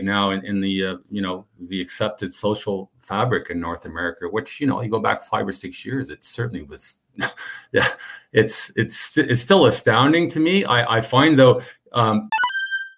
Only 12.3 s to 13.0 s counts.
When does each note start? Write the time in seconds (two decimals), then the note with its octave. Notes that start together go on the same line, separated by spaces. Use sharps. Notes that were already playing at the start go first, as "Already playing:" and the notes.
12.32 A5
12.38 F#6
12.44 B5
12.49 G6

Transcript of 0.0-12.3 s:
now in, in the uh, you know the accepted social fabric in North America. Which you know, you go back five or six years, it certainly was. yeah, it's it's it's still astounding to me. I, I find though um,